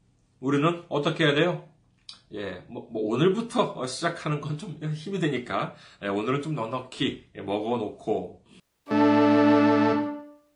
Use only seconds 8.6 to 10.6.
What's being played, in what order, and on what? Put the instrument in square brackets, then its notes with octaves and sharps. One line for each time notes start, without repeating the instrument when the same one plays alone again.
[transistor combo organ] A2 A3 [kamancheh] D4